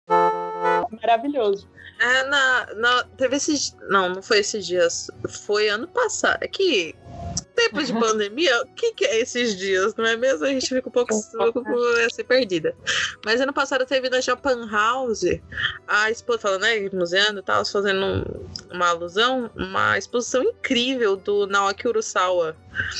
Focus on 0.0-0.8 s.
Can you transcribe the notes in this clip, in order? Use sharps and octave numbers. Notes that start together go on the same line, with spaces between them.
F3 A4
F3
F3
B4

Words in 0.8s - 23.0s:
Maravilhoso. É, na, na, teve esses. Não, não foi esses dias. Foi ano passado. É que Tempo de pandemia, o que, que, é esses dias, não é mesmo? A gente fica um pouco, um pouco assim, perdida. Mas ano passado teve na Japan House a exposição, falando, né, museando e tal, fazendo uma alusão, uma exposição incrível do Naoki Urusawa.